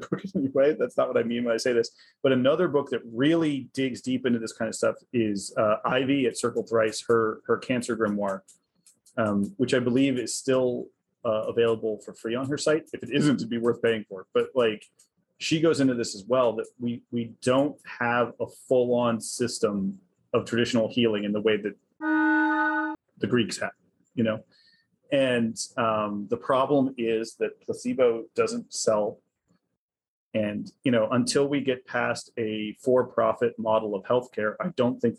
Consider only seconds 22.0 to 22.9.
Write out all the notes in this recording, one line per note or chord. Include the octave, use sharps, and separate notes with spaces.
D#4 A5 D#6 F#6